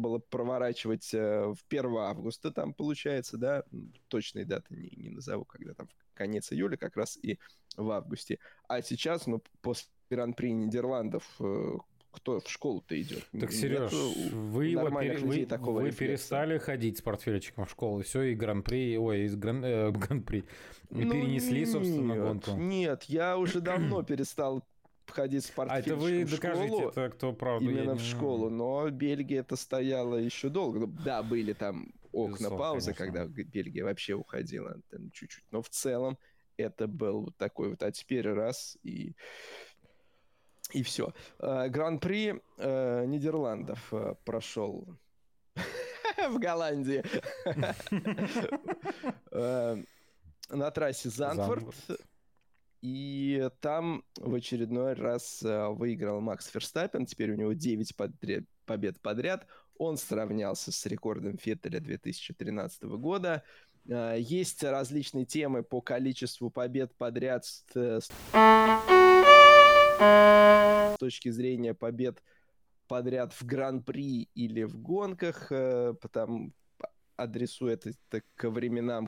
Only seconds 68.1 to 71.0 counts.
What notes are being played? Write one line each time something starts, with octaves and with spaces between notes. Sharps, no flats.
A3
F#4
D5
G#3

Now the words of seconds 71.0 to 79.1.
точки зрения побед подряд в гран-при или в гонках, э, потому адресую это, это к временам,